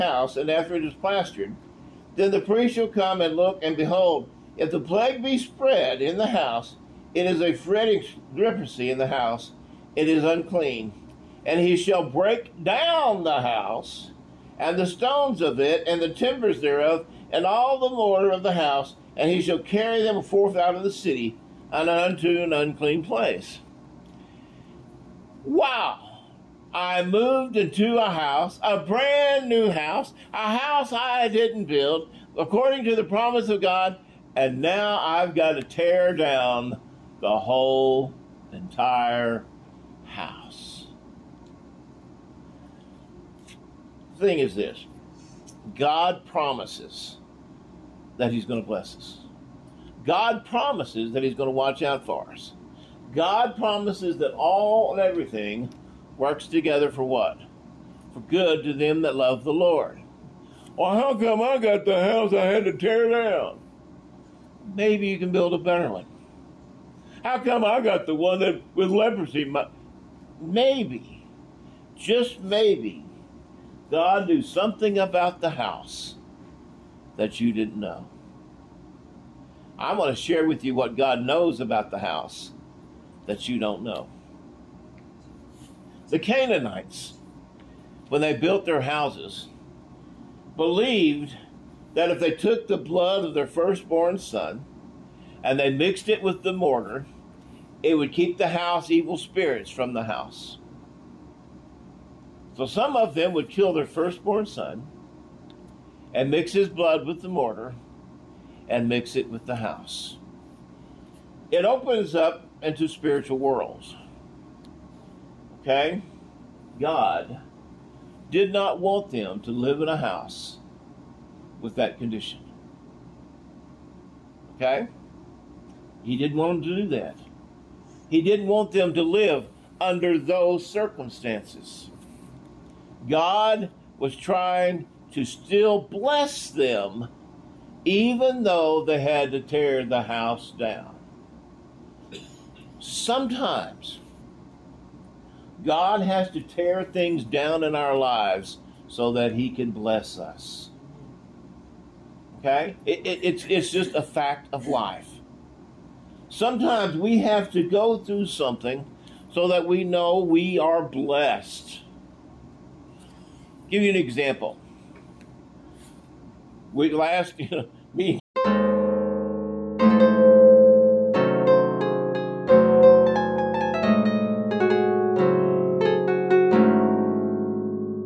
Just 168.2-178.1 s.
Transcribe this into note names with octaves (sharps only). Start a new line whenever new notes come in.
C5
D#2 D#3 G#3 D#4 A4
G#2 E3 A3 D#4 C5
A4
C5
C3 D#3 F#3 C#4 E4 A4
C5
G#4
G#4
E2 C3 F#3 A3 C5
C5
A5
G#5
G#5
A5
G#5
E5
A2 G#3 D#4 D#5
D#5
G#4
F#4
G#4
C#3 F#3 C4 E4
G#4 A4
F#4
F#4
G#2 D#3 A3 C#4 E4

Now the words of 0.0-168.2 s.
house, and after it is plastered, then the priest shall come and look, and behold, if the plague be spread in the house, it is a fretting leprosy in the house, it is unclean and he shall break down the house, and the stones of it, and the timbers thereof, and all the mortar of the house, and he shall carry them forth out of the city, and unto an unclean place. Wow! I moved into a house, a brand new house, a house I didn't build, according to the promise of God, and now I've got to tear down the whole entire house. thing is this God promises that He's going to bless us. God promises that He's going to watch out for us. God promises that all and everything works together for what? For good to them that love the Lord. Well, how come I got the house I had to tear down? Maybe you can build a better one. How come I got the one that with leprosy? Maybe, just maybe, God knew something about the house that you didn't know. I want to share with you what God knows about the house that you don't know. The Canaanites, when they built their houses, believed that if they took the blood of their firstborn son and they mixed it with the mortar, it would keep the house evil spirits from the house. So some of them would kill their firstborn son and mix his blood with the mortar and mix it with the house. It opens up into spiritual worlds. Okay? God did not want them to live in a house with that condition. Okay? He didn't want them to do that. He didn't want them to live under those circumstances. God was trying to still bless them even though they had to tear the house down. Sometimes God has to tear things down in our lives so that He can bless us. Okay? It, it, it's, it's just a fact of life. Sometimes we have to go through something so that we know we are blessed give you an example. We last, you know, me and